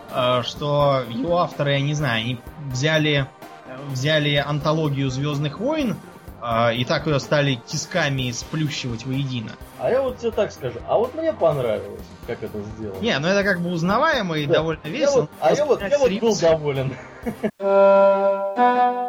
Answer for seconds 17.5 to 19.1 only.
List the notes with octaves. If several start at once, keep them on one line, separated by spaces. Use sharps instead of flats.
G3
B3